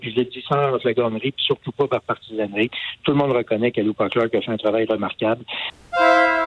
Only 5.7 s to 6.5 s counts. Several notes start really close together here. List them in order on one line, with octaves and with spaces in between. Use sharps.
F5 C5 E4 E5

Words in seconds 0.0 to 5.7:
Puis je l'ai dit sans flagornerie, puis surtout pas par partisanerie. Tout le monde reconnaît qu'Alou Clark a fait un travail remarquable.